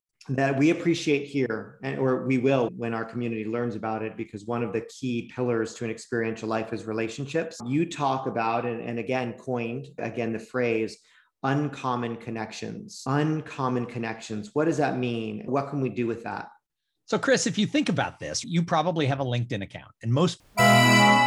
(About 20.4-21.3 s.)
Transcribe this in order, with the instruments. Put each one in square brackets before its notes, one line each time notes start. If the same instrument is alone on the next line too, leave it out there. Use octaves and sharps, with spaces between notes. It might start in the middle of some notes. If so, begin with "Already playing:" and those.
[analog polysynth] B2 E6 D7 [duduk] G#3 [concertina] E5 F5 [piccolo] B5
[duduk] G#3 [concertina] E4
[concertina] C#4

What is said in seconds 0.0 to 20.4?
that we appreciate here, and or we will when our community learns about it, because one of the key pillars to an experiential life is relationships. You talk about and, and again coined again the phrase uncommon connections. Uncommon connections. What does that mean? What can we do with that? So, Chris, if you think about this, you probably have a LinkedIn account, and most